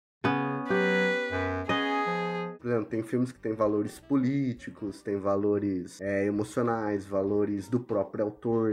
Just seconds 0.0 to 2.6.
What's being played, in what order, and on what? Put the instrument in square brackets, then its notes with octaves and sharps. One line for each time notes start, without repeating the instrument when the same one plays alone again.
[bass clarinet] C#3 [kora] B3 C#4
[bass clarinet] F#3 [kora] G4 [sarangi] B4
[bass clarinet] F#2
[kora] B3 D#5 [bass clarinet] C#4 [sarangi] G#4
[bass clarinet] F3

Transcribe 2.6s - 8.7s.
por exemplo, tem filmes que tem valores políticos, tem valores é, emocionais, valores do próprio autor,